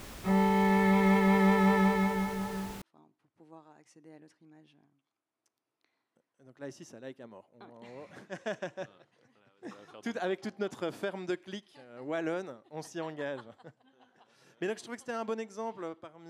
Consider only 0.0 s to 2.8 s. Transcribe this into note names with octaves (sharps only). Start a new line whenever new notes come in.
G3 A4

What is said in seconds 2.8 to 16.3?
enfin, pour pouvoir accéder à l'autre image. Et Donc là, ici, ça like à mort. On- Tout- avec toute notre ferme de clics euh, wallonne, on s'y engage. Mais donc, je trouvais que c'était un bon exemple parmi,